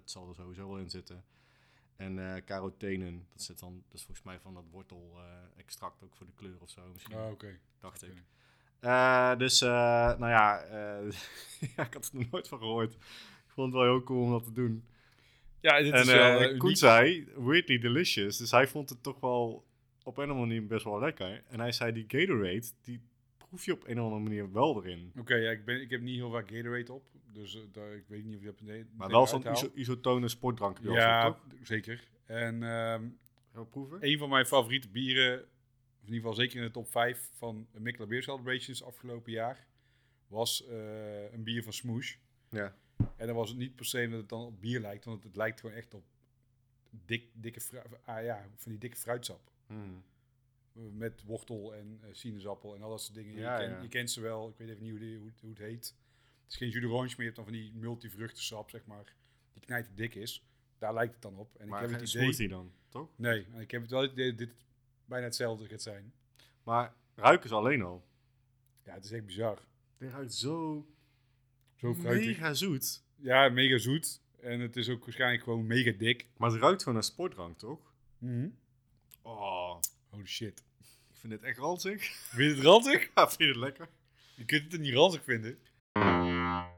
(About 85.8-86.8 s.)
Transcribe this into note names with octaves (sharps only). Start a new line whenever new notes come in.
G#2
G2
F2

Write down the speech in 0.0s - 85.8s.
zal er sowieso wel in zitten. En eh carotenen, dat zit dan, dat is volgens mij van dat wortel-extract ook voor de kleur of zo misschien, Ah, oké. dacht ik. Eh, dus, eh, nou ja, eh, ja, ik had er nog nooit van gehoord. Ik vond het wel heel cool om dat te doen. Ja, dit en is wel eh eh, zei, weirdly delicious. Dus hij vond het toch wel op een of andere manier best wel lekker. En hij zei, die Gatorade, die proef je op een of andere manier wel erin. Oké, ja, ik, ben, ik heb niet heel vaak Gatorade op. Dus eh, daar, ik weet niet of je dat meteen Maar wel zo'n iso isotone sportdrank. Ja, zeker. En ehm, proeven? een van mijn favoriete bieren, of in ieder geval zeker in de top 5 van Mikkeler Beer Celebrations afgelopen jaar, was eh, een bier van Smoosh. Ja. En dan was het niet per se dat het dan op bier lijkt, want het lijkt gewoon echt op dik, dikke, ah, ja, van die dikke fruitsap. Hmm. Met wortel en eh, sinaasappel en al dat soort dingen. Ja, je, ken- ja. je kent ze wel, ik weet even niet hoe, die- hoe, het- hoe het heet. Het is geen jus maar je hebt dan van die multivruchtensap, zeg maar, die knijt dik is. Daar lijkt het dan op. En Maar ik heb geen het idee... smoothie dan, toch? Nee, en ik heb het wel het idee dat dit bijna hetzelfde gaat zijn. Maar ruiken ze alleen al. Ja, het is echt bizar. Dit ruikt zo Zo fruitig. mega zoet. Ja, mega zoet. En het is ook waarschijnlijk gewoon mega dik. Maar het ruikt gewoon naar sportdrank, toch? Mhm. Oh, Holy shit. ik vind dit echt ranzig. Vind je het ranzig? Ja, vind je het lekker? Je kunt het niet ranzig vinden.